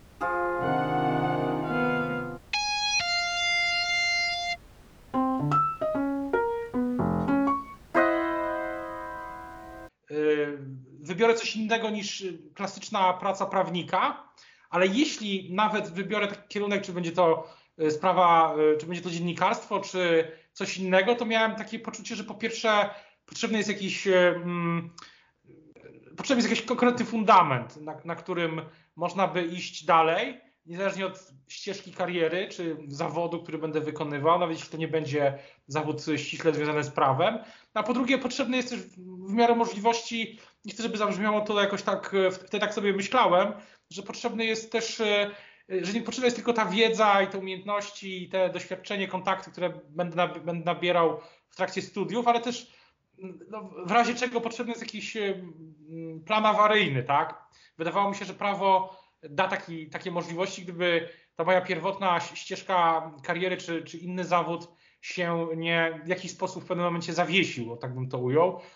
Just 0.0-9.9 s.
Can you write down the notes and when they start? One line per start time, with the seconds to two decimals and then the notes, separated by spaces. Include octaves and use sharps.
0.21 F3 F4 G#4
0.60 C3 D#3 D4 F#5
1.65 B3 F5
2.54 G#5
3.00 F5
5.14 C4
5.39 D3
5.52 E6
5.81 D#5
5.95 C#4
6.33 A#4
6.74 B3
6.99 F1
7.28 C#4
7.47 C#6
7.94 E4 C5 D#5 F#5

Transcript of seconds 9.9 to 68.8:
e, wybiorę coś innego niż klasyczna praca prawnika, ale jeśli nawet wybiorę taki kierunek, czy będzie to e, sprawa, czy będzie to dziennikarstwo, czy coś innego, to miałem takie poczucie, że po pierwsze potrzebny jest jakiś. Mm, potrzebny jest jakiś konkretny fundament, na, na którym można by iść dalej, niezależnie od ścieżki kariery czy zawodu, który będę wykonywał, nawet jeśli to nie będzie zawód ściśle związany z prawem. A po drugie, potrzebny jest też w miarę możliwości, nie chcę, żeby zabrzmiało to jakoś tak, wtedy tak sobie myślałem, że potrzebny jest też, że nie potrzebna jest tylko ta wiedza i te umiejętności i te doświadczenie, kontakty, które będę, będę nabierał w trakcie studiów, ale też no, w razie czego potrzebny jest jakiś plan awaryjny, tak? wydawało mi się, że prawo da taki, takie możliwości, gdyby ta moja pierwotna ścieżka kariery czy, czy inny zawód się nie w jakiś sposób w pewnym momencie zawiesił, tak bym to ujął,